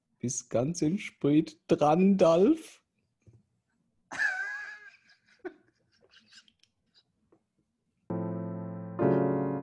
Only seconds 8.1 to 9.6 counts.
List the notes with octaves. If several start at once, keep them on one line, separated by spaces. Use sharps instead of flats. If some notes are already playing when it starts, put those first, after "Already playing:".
Already playing: A2 F3 A3 C4
C#3 F#3 A3 D4 F4